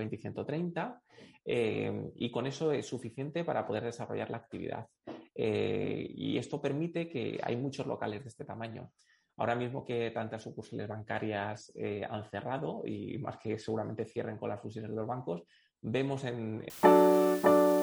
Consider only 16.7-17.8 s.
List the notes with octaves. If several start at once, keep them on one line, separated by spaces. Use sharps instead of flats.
F#3 D4 A4 D5
F#3 D4 A4 D5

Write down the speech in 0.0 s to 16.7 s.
y 130, y con eso es suficiente para poder desarrollar la actividad. Eh, y esto permite que hay muchos locales de este tamaño. Ahora mismo que tantas sucursales bancarias eh, han cerrado y más que seguramente cierren con las fusiones de los bancos, vemos en,